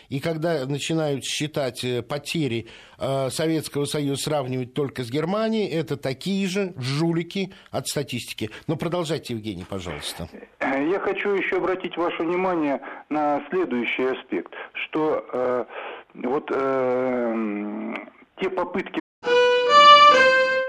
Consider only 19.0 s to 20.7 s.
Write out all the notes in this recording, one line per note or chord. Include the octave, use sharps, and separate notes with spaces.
B4
D5
C5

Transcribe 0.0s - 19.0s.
И когда начинают считать э, потери э, Советского Союза, сравнивать только с Германией, это такие же жулики от статистики. Но продолжайте, Евгений, пожалуйста. Я хочу еще обратить ваше внимание на следующий аспект, что э, вот э, те попытки